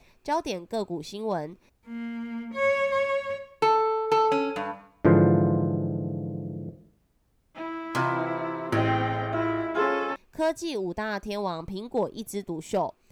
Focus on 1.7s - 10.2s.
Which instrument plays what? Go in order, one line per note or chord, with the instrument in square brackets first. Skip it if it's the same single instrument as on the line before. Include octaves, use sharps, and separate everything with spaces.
[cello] A#3
C#5
C#5
[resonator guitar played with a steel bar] A4
A4
C#4
G2
[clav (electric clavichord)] G#2 D3 E3 F3 F4 C5
[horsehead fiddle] E4
[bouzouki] C3 E3 [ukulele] F4 D#5
[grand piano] A1 [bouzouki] G#3 [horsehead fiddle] C4 G5
[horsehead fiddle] E4 [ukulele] F4 E5
[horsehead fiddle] C#4 A4 [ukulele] F4 G#4 C5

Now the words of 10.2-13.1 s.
科技五大天王苹果一枝独秀，